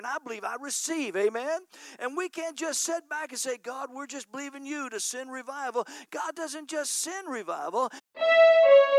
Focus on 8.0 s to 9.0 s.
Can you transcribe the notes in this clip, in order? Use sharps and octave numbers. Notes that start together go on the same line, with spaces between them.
E5
C#5